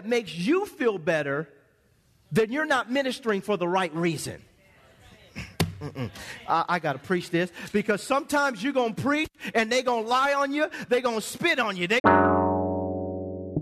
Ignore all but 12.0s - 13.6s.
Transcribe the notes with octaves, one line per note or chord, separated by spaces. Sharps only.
F#2 F#3 G#3 D4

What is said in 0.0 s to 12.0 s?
makes you feel better, then you're not ministering for the right reason. I, I got to preach this because sometimes you're going to preach and they're going to lie on you. They're going to spit on you. They're